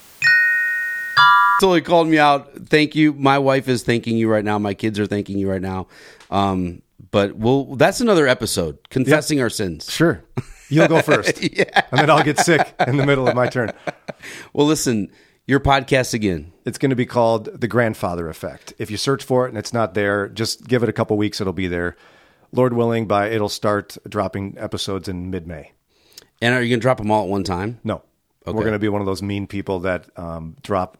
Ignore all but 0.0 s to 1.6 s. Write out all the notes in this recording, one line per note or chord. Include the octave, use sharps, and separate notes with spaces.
F#6 A#6 D#7
B5 D6 F6 G#6